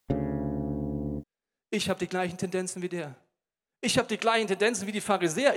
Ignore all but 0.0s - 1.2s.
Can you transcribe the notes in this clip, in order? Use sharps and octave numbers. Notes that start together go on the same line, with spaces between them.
D2 C#3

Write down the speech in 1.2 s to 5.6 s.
Ich habe die gleichen Tendenzen wie der. Ich habe die gleichen Tendenzen wie die Pharisäer.